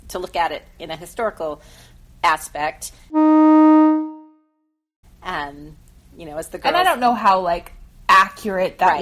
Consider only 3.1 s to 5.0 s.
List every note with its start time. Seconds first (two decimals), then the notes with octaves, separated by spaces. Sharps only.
3.12 D#4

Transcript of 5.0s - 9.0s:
Um, you know, as the girls, And I don't know how like accurate that Right.